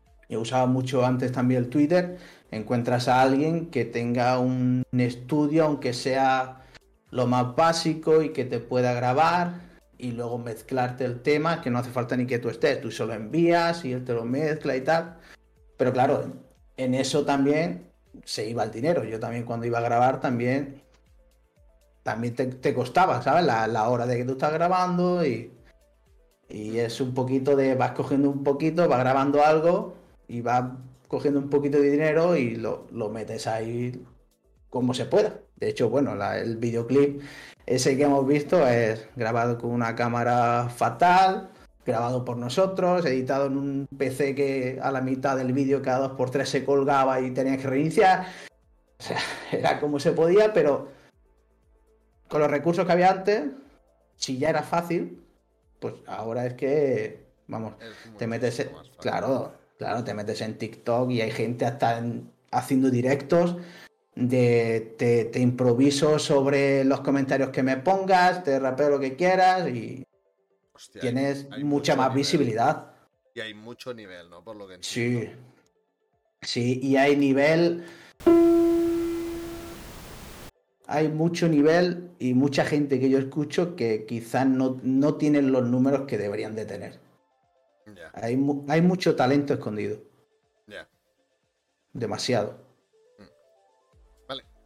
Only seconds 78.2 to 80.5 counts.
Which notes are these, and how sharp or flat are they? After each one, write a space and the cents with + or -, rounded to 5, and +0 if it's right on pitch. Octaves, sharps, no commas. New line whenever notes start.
E4 +40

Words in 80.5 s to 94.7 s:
hay mucho nivel y mucha gente que yo escucho que quizás no, no tienen los números que deberían de tener. Ya, Hay, hay mucho talento escondido, ya. demasiado. Vale.